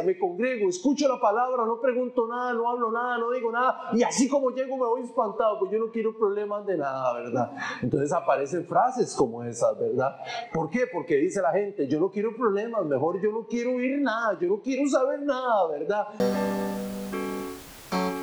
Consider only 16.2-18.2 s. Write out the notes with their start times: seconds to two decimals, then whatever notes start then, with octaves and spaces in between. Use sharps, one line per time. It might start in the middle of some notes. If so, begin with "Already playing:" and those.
Already playing: G2 B2
16.33 C#4 G4 D5 A5
17.12 C#4 F#4 A4
17.92 F#3 A3 C#4 F#4 A4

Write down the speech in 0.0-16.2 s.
me congrego, escucho la palabra, no pregunto nada, no hablo nada, no digo nada, y así como llego me voy espantado, pues yo no quiero problemas de nada, ¿verdad? Entonces aparecen frases como esas, ¿verdad? ¿Por qué? Porque dice la gente, yo no quiero problemas, mejor yo no quiero oír nada, yo no quiero saber nada, ¿verdad?